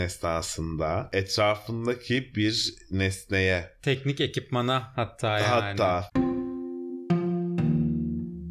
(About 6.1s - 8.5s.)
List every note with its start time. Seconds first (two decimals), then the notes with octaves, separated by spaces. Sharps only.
6.15 C4 F4
7.10 F3
7.58 D#2